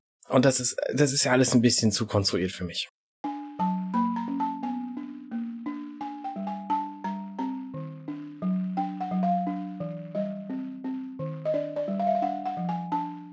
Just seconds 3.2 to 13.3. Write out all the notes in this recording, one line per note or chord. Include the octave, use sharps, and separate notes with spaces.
D4 G#5
F#3 A5
A#3 B5
A#5
C#4
A5
B3 G#5
D4
A#3
D4
D4 G#5
G5
G3
G#5
D4 A5
G3 A#5
C4 A#5
D#3
D4
F#3
D4 G5
F#5
F#3
F5
D4
E3
G3 D#5
C4
C4
D#3
D#5
D4 D5
D5
G3
F5
E5
F5
D4 F#5
F#5
F3
G#5
D4 A5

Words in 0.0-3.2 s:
Und das ist, das ist ja alles ein bisschen zu konstruiert für mich.